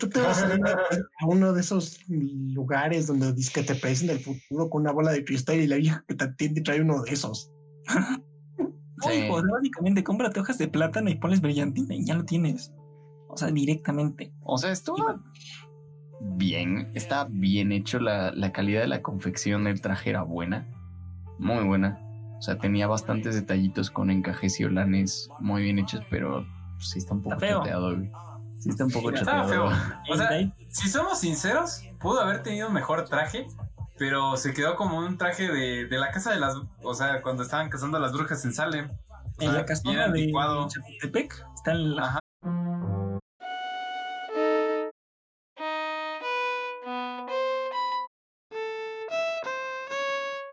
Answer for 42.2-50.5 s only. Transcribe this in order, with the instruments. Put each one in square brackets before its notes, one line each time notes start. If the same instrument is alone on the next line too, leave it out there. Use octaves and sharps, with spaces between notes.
[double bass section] F3
G2
[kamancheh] F#5
D#4 A4
[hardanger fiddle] D#4
B4
B3
C5
B5
[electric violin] A4
E5
C5
C#5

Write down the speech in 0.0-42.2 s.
Tú te vas a uno de esos lugares donde dices que te parecen del futuro con una bola de cristal y la vieja que te atiende trae uno de esos. Sí. hijo, básicamente cómprate hojas de plátano y ponles brillantina y ya lo tienes. O sea, directamente. O sea, estuvo bien, está bien hecho. La, la calidad de la confección del traje era buena, muy buena. O sea, tenía bastantes detallitos con encajes y olanes muy bien hechos, pero pues, sí está un poco Está chateado, güey. Sí está un poco Estaba chateado. feo. O sea, si somos sinceros, pudo haber tenido un mejor traje, pero se quedó como un traje de, de la casa de las... O sea, cuando estaban cazando a las brujas en Salem. O en sea, la casona de. Chapultepec, está la Ajá.